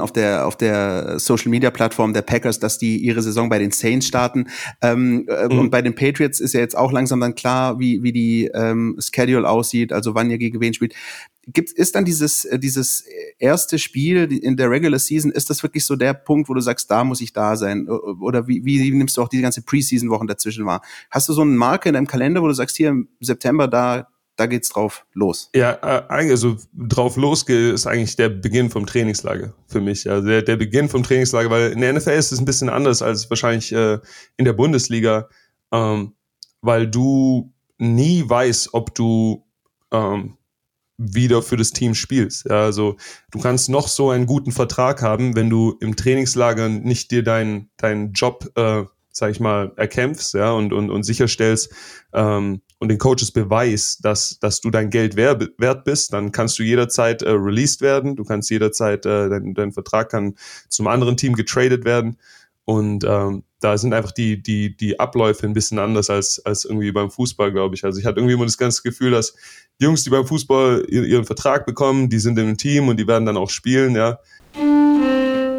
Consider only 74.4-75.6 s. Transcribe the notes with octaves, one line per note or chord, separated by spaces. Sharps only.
D4
C4